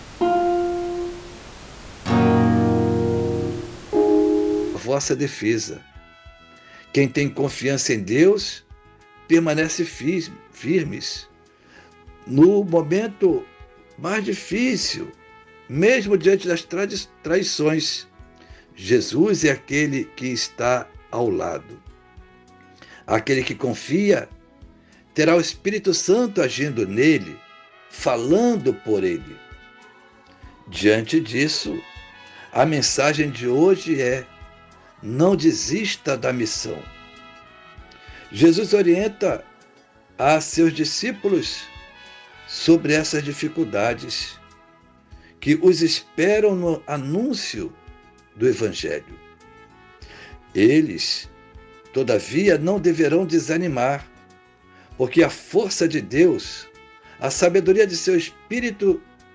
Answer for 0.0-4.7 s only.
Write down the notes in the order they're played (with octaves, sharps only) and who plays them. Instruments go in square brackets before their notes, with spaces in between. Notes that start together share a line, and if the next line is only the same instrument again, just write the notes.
[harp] F4
[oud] F#2 A#2 D#3
[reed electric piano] D#4 F4 G#4